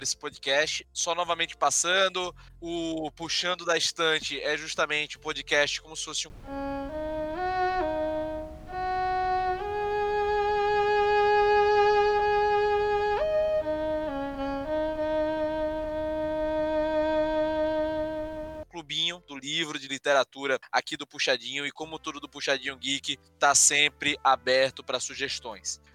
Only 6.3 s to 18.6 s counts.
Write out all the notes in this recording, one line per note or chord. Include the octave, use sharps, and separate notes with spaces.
C#4
D#4
F#4
D#4
F#4
G#4
D#5
D#4
C#4
C#4
D#4
D#4
D#4